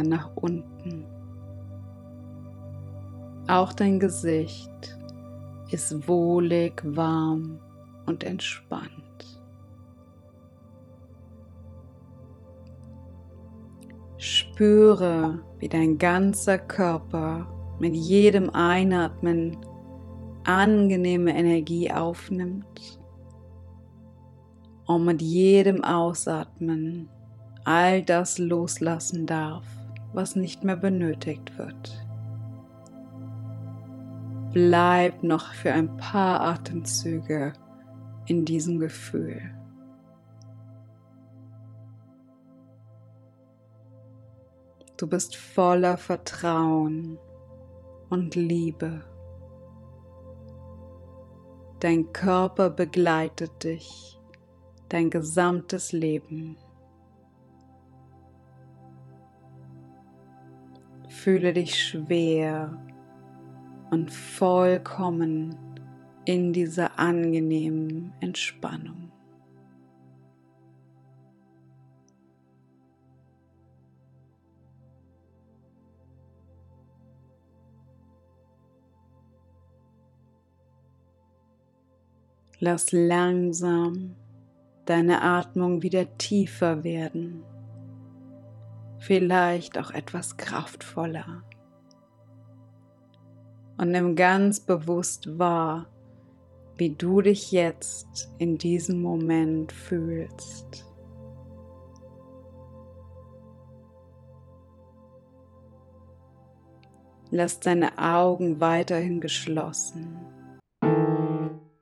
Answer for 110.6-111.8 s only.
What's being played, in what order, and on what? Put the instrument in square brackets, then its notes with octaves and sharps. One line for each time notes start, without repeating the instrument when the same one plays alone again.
[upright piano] D#3 E3 A4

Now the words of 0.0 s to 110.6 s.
nach unten. Auch dein Gesicht ist wohlig, warm und entspannt. Spüre, wie dein ganzer Körper mit jedem Einatmen angenehme Energie aufnimmt und mit jedem Ausatmen all das loslassen darf, was nicht mehr benötigt wird. Bleib noch für ein paar Atemzüge in diesem Gefühl. Du bist voller Vertrauen und Liebe. Dein Körper begleitet dich dein gesamtes Leben. Fühle dich schwer und vollkommen in dieser angenehmen Entspannung. Lass langsam deine Atmung wieder tiefer werden, vielleicht auch etwas kraftvoller. Und nimm ganz bewusst wahr, wie du dich jetzt in diesem Moment fühlst. Lass deine Augen weiterhin geschlossen